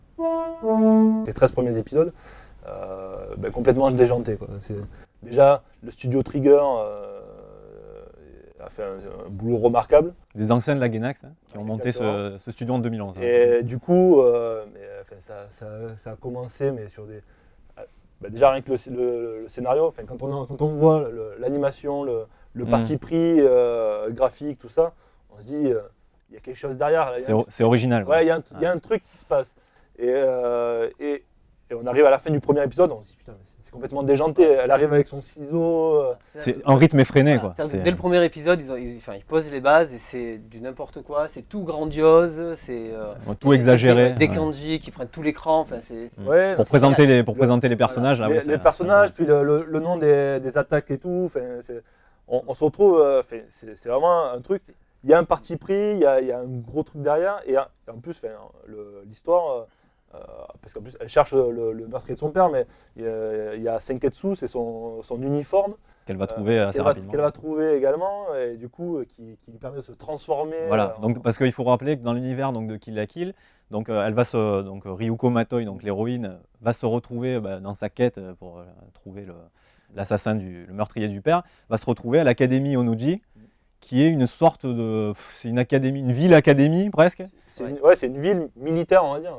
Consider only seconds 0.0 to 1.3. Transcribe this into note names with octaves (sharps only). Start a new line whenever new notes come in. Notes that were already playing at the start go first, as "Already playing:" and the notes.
E4
A3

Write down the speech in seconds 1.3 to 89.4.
les 13 premiers épisodes, euh, ben, complètement déjanté. Quoi. Déjà, le studio Trigger euh, a fait un, un boulot remarquable. Des anciens de la Genax hein, qui ont monté ce, studio en 2011. hein. Et du coup, euh, mais, enfin, ça, ça- ça a commencé, mais sur des. euh, bah, déjà, rien que le, le- le scénario, enfin, quand, on, quand on voit l'animation, le, le Mm. parti pris graphique, tout ça, on se dit, euh, il y a quelque chose derrière. C'est original. Ouais, il y, a un- il y a un truc qui se passe. Et, euh, et, et on arrive à la fin du premier épisode, on se dit, putain, mais c'est- complètement déjanté. Ouais, Elle ça. arrive avec son ciseau. euh, C'est un rythme effréné. Voilà, Quoi. Dès le premier épisode, ils, ont- ils- enfin, ils posent les bases et c'est du n'importe quoi, c'est tout grandiose, c'est euh, tout exagéré. Des, ouais. kanji qui prennent tous l'écran, enfin ouais, Pour présenter les, pour Le- présenter les personnages. là, les, ouais, c'est- les personnages, puis le, le- le nom des, des attaques et tout. On, on se retrouve, euh, c'est vraiment un truc. Il y a un parti pris, il y a, il y a un gros truc derrière, et, et en plus, enfin, le- l'histoire, euh, euh, parce qu'en plus, elle cherche le, le meurtrier de son père, mais il y a, il y a Senketsu, c'est son, son uniforme Qu'elle va trouver euh, assez rapidement. qu'elle va trouver également, et du coup, euh, qui, qui lui permet de se transformer. Voilà, euh, parce qu'il faut rappeler que dans l'univers de Kill la Kill, donc, euh, elle va se, donc, euh, Ryuko Matoi, donc l'héroïne, euh, va se retrouver bah, dans sa quête euh, pour euh, trouver le- l'assassin, du, le meurtrier du père, va se retrouver à l'académie Onuji, qui est une sorte de. C'est une académie, une ville-académie presque. c'est une, ouais, c'est une ville militaire, on va dire.